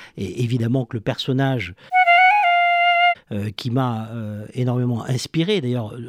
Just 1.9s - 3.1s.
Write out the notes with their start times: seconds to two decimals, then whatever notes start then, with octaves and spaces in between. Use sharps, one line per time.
1.93 F#5
2.06 F5
2.18 F#5
2.31 G#5
2.43 F5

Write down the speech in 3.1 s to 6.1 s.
euh, qui m'a énormément inspiré, d'ailleurs